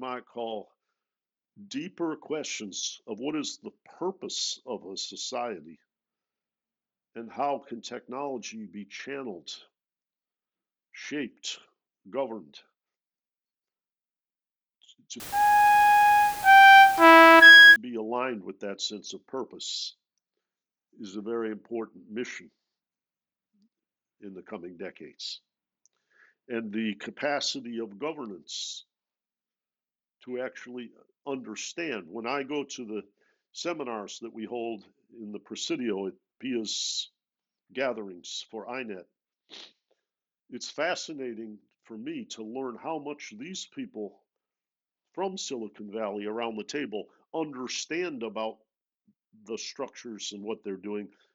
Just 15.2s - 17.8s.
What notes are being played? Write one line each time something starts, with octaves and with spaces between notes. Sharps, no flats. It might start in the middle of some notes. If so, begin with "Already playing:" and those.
G#5
G5
E4
G#6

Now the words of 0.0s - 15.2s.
might call deeper questions of what is the purpose of a society and how can technology be channeled, shaped, governed to